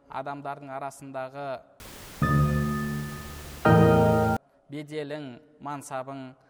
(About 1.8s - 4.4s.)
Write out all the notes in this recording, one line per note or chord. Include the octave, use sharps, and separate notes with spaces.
D2 D#6 A6
E2 A2 A#4 D#5 G5 F6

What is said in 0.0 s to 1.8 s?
адамдардың арасындағы